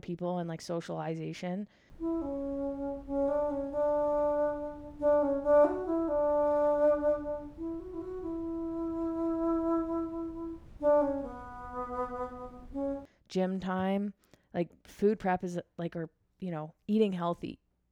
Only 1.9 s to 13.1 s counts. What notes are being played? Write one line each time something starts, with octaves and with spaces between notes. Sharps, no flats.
E4
C#4
C#4
D4
C#4
D4
D4
C#4
D4
F#4
E4
D4
E4
F#4
E4
F#4
E4
D4
C#4
B3
C#4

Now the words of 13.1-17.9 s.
gym time. Like food prep is like or you know eating healthy